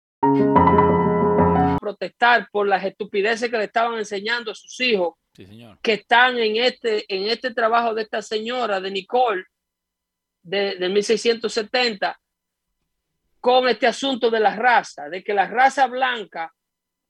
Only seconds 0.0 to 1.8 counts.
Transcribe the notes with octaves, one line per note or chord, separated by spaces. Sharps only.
C#3 A#5
G#3
F2 B5
B5
G#3
B5
F2
G#3
G#3
F2
C#3 F#5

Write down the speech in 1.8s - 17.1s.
protestar por las estupideces que le estaban enseñando a sus hijos Sí, señor. que están en este, en este trabajo de esta señora, de Nicole, de, de 1670, con este asunto de la raza, de que la raza blanca